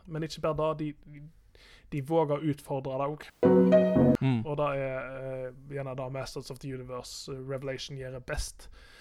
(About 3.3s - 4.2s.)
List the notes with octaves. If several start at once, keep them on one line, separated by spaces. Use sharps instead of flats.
F#3 C4 B4
D#5
F#1 B3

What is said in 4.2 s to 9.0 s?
Mm. Og det er uh, gjerne det Masters of the Universe uh, Revelation gjør best.